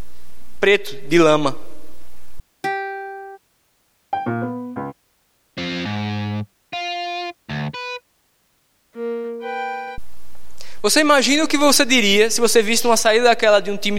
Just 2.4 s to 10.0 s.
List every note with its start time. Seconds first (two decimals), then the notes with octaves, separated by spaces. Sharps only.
2.64 G4
4.13 G5
4.26 A#2
4.42 B3
4.76 C#2
5.58 F3 C4
5.85 G#2
6.73 F4
7.49 D2
7.74 B4
8.95 A#3
9.42 B4 G5